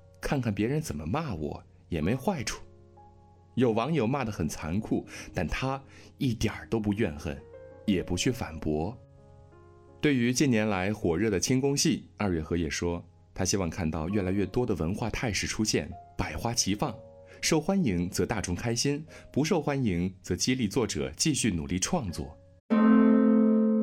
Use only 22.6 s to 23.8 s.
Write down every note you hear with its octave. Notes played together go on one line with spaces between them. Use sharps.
A3 C4 D#4